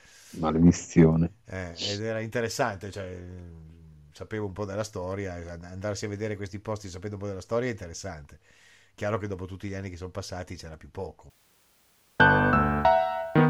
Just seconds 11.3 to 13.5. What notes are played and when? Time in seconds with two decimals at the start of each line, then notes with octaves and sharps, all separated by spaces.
12.20 G1 B3 A5 F#6 G6
12.53 D2 E6
12.85 E5 F#5 A#5
13.35 D#3 B3 D#4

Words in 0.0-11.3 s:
Maledizione. Eh, ed era interessante, cioè, sapevo un po' della storia, andarsi a vedere questi posti sapendo un po' della storia è interessante. Chiaro che dopo tutti gli anni che sono passati c'era più poco.